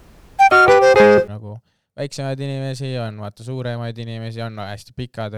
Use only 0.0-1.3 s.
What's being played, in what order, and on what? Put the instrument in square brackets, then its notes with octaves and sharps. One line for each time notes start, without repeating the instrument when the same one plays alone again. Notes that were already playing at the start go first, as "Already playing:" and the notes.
[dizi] G5
[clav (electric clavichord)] F#4 D#5 [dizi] F6
[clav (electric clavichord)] G4 [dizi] B4
[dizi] C5
[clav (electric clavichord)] G#3 G#4 [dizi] C5